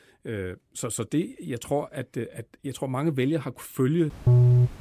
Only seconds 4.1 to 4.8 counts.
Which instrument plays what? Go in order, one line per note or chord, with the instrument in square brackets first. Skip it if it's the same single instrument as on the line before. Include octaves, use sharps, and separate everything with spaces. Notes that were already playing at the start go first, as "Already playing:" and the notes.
[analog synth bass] B2